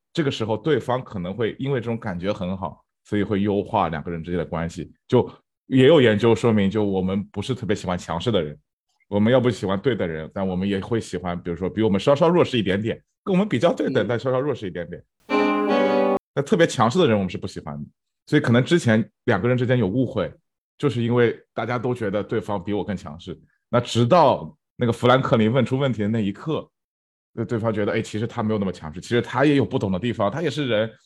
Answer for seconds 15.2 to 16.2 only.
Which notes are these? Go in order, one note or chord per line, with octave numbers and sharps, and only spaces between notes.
G#3 C4 D4
G3 B3 C#4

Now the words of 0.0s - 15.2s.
这个时候，对方可能会因为这种感觉很好，所以会优化两个人之间的关系。就也有研究说明，就我们不是特别喜欢强势的人，我们要不喜欢对的人，但我们也会喜欢，比如说比我们稍稍弱势一点点，跟我们比较对等但稍稍弱势一点点。